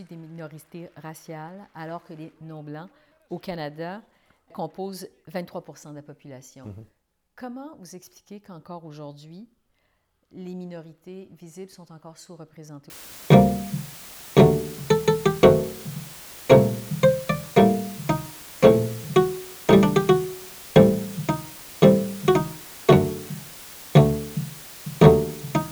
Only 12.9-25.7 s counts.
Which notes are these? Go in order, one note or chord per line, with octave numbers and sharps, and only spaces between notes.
D2 C3 G3 A#3
D#2 D3 F#3 A3
A4
A4
G4
F#2 D#3 A3 C4 F#4
C2 A#2 A3 C4 A#4
C5
D5
A2 G3 A#3
D#4
A#1 A2 A3 C4
F#4
A1 A2 G3 D#4
D4
G4
F#4
A1 A2 G3 C4
D#4
A2 G3 C4
F#4
D#4
F#2 D3 A3 F#4
D2 D3 A3
D#2 D3 F#3 A3 D#4
D#4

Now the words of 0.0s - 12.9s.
des minorités raciales, alors que les non-blancs au Canada compose 23 de la population. Mhm. Comment vous expliquez qu'encore aujourd'hui, les minorités visibles sont encore sous-représentées